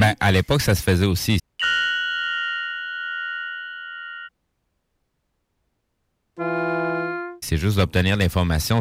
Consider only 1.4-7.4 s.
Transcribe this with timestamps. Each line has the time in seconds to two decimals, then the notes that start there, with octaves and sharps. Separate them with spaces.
1.60 F6 F#6 A#6 F7 F#7
6.39 E3 F4